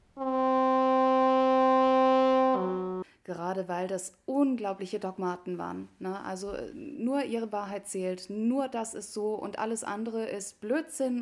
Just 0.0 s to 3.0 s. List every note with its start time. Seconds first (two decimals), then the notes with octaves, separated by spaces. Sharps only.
0.19 C4
2.57 F#3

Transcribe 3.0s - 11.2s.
gerade weil das unglaubliche Dogmaten waren. Ne? Also äh, nur ihre Wahrheit zählt, nur das ist so und alles andere ist Blödsinn